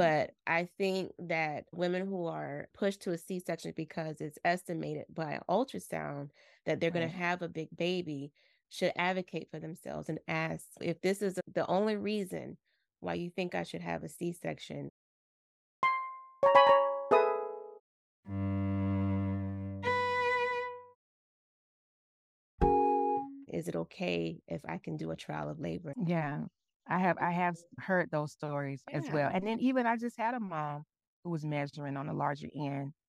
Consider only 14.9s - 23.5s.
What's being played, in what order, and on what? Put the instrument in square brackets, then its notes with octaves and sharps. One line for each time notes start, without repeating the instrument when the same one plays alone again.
[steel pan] C6
C#5 A#5
C#5 G#5 B5
C#5 A#5
G#4 A4 B4 E5 D#6
[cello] G2
B4
[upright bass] C#4 [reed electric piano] F#4 G#4 A#4 [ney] G#5